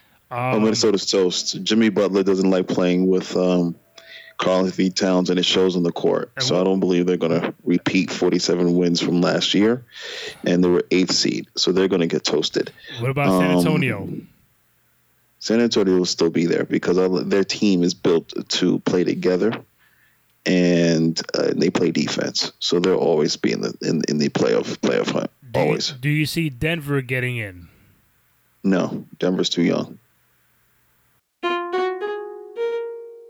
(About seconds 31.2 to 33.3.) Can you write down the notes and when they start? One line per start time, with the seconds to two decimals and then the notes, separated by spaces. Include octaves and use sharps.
31.43 F4
31.73 F#4
32.01 G#4
32.57 A#4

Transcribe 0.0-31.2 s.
Um, oh, Minnesota's toast. Jimmy Butler doesn't like playing with um, Karl-Anthony Towns, and it shows on the court. So I don't believe they're going to repeat 47 wins from last year, and they were eighth seed, so they're going to get toasted. What about San um, Antonio? San Antonio will still be there because their team is built to play together, and uh, they play defense, so they'll always be in the in, in the playoff playoff hunt. Do you, Always. do you see Denver getting in? No, Denver's too young.